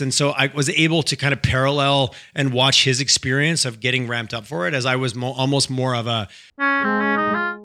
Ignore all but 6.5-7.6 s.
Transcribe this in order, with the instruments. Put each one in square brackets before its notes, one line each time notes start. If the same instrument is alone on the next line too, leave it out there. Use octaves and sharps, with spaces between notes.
[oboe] C#4
[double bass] G#3 [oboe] C4
[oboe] C#4
D#4
F4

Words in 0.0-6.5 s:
And so I was able to kind of parallel and watch his experience of getting ramped up for it as I was mo- almost more of a,